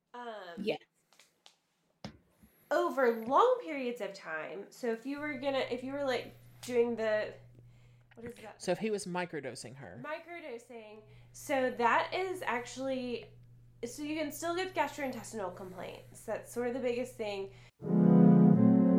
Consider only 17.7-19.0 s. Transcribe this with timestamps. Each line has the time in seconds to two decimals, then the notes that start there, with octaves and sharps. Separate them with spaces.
17.82 D3 F3 G#3 B3
18.57 A#2 F#3 A3 C4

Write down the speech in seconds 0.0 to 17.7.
Um, Yeah. Over long periods of time. So if you were gonna, if you were like doing the, what is that? So if he was microdosing her, Microdosing. So that is actually, so you can still get gastrointestinal complaints. That's sort of the biggest thing.